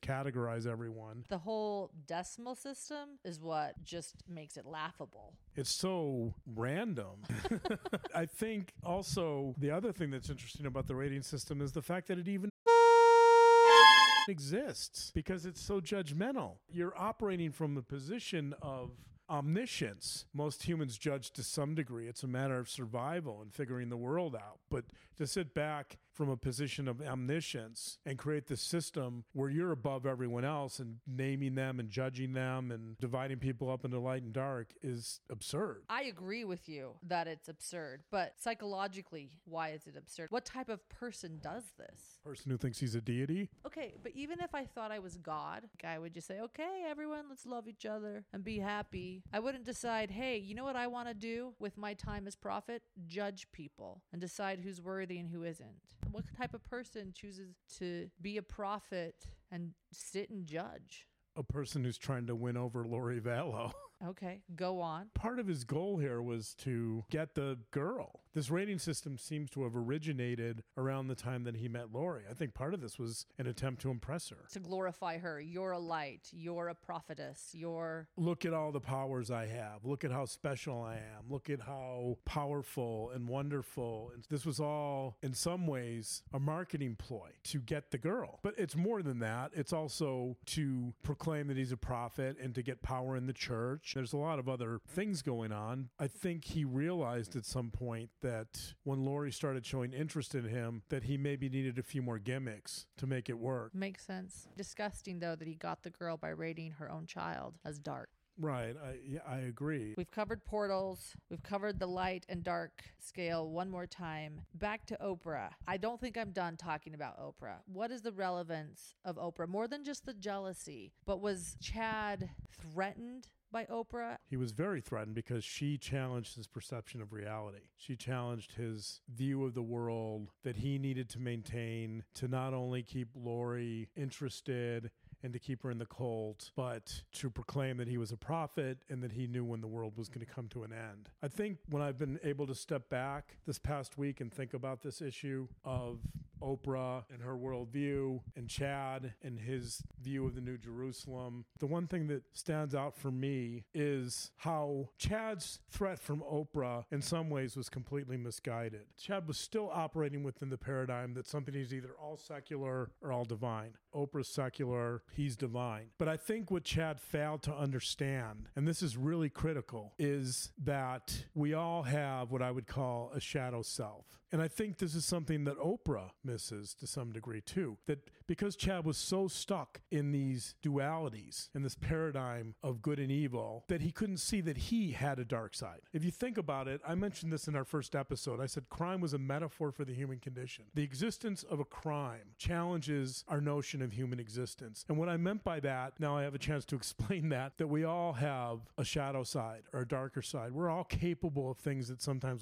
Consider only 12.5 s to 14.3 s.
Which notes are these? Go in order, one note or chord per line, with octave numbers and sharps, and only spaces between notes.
A#4
A5 C6 G#6